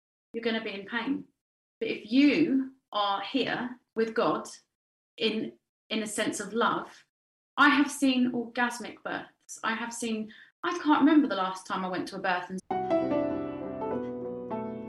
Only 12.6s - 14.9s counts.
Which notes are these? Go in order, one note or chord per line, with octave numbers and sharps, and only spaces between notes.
C2 F#4 F#5
E4 E5
C3 G3 C4
D4 D5
C2
C3 G3 C4
A4
B2 B3 B4
F#3 B3
B2 A3 A4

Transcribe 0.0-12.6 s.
you're going to be in pain. But if you are here with God in in a sense of love, I have seen orgasmic births. I have seen, I can't remember the last time I went to a birth and